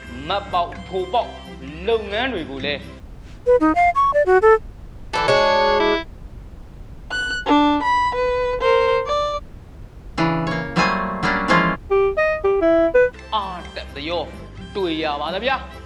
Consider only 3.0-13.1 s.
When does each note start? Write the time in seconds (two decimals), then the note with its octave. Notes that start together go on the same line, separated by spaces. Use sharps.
3.47 B4
3.60 D#4
3.75 F5
3.95 C#6
4.14 D5
4.26 F#4
4.42 A4
5.13 D3 E3 D4 A4
5.28 G#3 D4 F#4 C#5
5.80 E4
7.11 F#6
7.46 D4
7.83 B5
8.15 B4
8.61 A#4 C5
9.06 D5
10.18 C#3 E3 D4
10.47 A#3 C#5
10.76 F#3 G3 A3 A#3 C5 G#5
11.23 F#3 G3 A#3 C#4 D4
11.48 E3 F3 G#3 A#3 C#4 F4
11.91 G4
12.18 D#5
12.44 G4
12.62 E4
12.95 B4